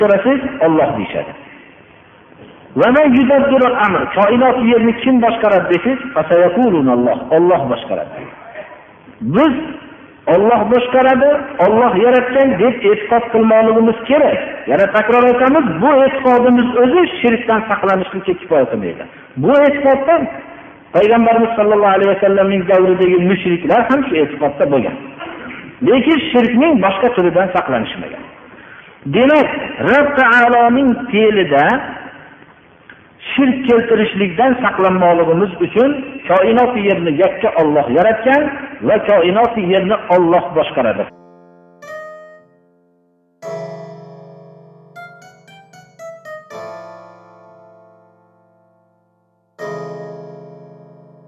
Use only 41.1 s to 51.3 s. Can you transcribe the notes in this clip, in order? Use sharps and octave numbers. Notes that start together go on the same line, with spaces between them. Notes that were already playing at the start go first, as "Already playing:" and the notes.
Already playing: F2 F3
D5
D#5
F#2 C#3 E3 E5
F5
F#5
G5
F#5
E5
D#5
A2 F3 A3 D5
F2 C#3 E3 G#3 D#5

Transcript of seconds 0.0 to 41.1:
so'rasangiz olloh deyishadi. Koinot yerni kim boshqaradi desangiz olloh boshqaradi. Biz olloh boshqaradi olloh yaratgan deb e'tiqod qilmoqligimiz kerak. Yana takror aytamiz bu e'tiqodimiz o'zi shirkdan saqlanishlikka kifoya qilmaydi. Bu e'tiqoddan payg'ambarimiz sollallohu alayhi vasallamning davridagi mushriklar ham shu e'tiqodda bo'lgan. Lekin shirkning boshqa turidan saqlanishmagan. Demak rob taoloning fe'lida shirk keltirishlikdan saqlanmoqligimiz uchun koinot yerni yakka olloh yaratgan va koinot yerni olloh boshqaradi.